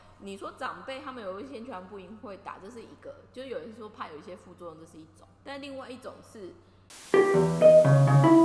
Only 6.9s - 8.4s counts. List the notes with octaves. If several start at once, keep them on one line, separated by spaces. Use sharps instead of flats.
G4
E2
D#5
C#3
C#3
E4